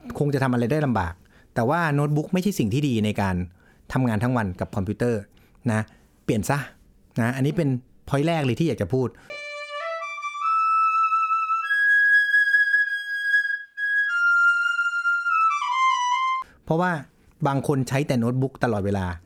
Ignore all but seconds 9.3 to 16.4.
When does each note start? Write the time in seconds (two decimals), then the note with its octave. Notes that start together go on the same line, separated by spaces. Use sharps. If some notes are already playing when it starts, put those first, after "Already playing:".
Already playing: D5
9.80 E5
10.00 D6
10.20 D6
10.41 E6
11.62 G#6
12.85 G#6
13.77 G#6
14.07 F6
15.29 E6
15.49 D6
15.61 B5
15.69 C6
15.89 B5
16.11 C6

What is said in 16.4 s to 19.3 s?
เพราะว่าบางคนใช้แต่โน้ตบุ๊กตลอดเวลา